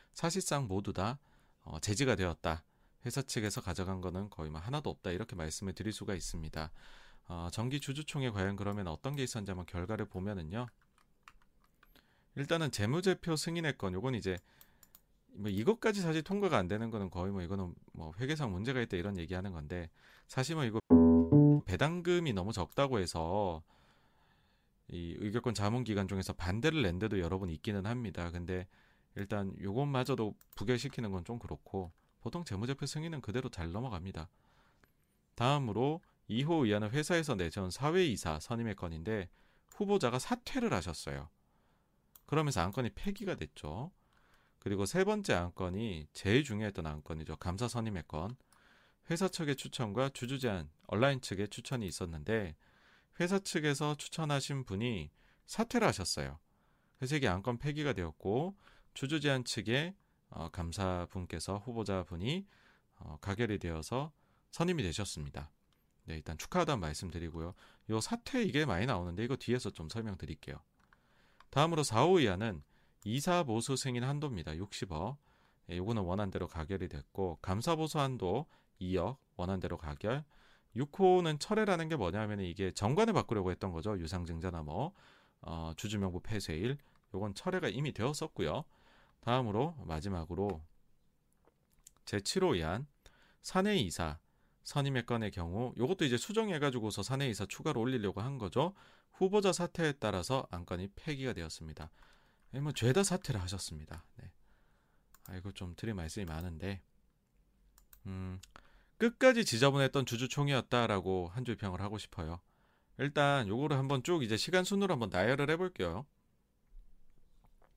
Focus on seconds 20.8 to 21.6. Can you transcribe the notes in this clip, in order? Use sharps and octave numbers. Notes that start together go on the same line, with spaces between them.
E2
D3